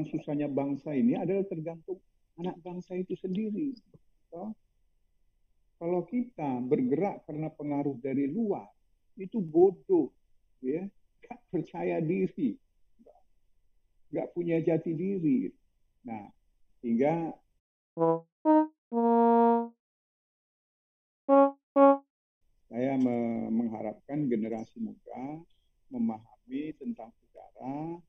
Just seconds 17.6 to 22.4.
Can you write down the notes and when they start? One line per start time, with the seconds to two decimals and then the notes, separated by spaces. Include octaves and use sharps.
17.98 E3
18.46 D#4
18.93 A#3
21.29 C#4
21.76 C#4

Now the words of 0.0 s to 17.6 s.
susahnya bangsa ini adalah tergantung anak bangsa itu sendiri. So, kalau kita bergerak karena pengaruh dari luar itu bodoh, ya, gak percaya diri, gak punya jati diri. Nah, hingga